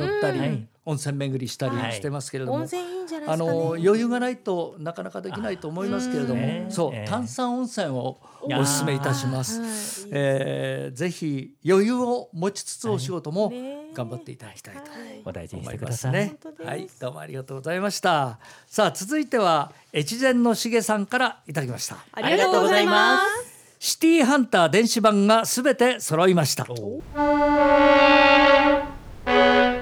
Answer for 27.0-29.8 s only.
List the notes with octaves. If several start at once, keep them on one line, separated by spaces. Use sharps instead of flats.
D4
C#4
B3 G#4 C#5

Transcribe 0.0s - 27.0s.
乗ったり、うん温泉巡りしたりはいしてますけれども、温泉いいんじゃないあの余裕がないとなかなかできないと思いますけれども、うんそう、ええ炭酸温泉をお勧めいたします。はいえーぜひ余裕を持ちつつお仕事もね頑張っていただきたいとお大事にし思てください。いますね本当で。すはい、どうもありがとうございました。さあ続いては越前のしげさんからいただきました。ありがとうございますシティハンター電子版がすべて揃いました。